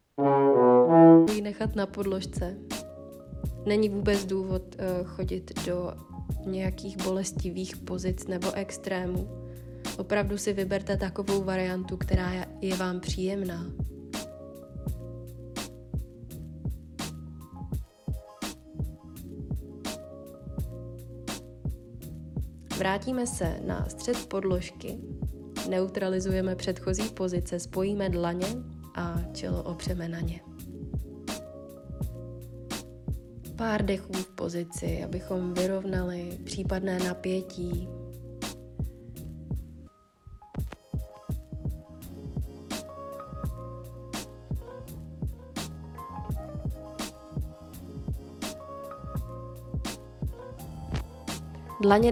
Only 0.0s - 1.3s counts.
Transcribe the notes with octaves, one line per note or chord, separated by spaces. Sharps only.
C#3
B2
E3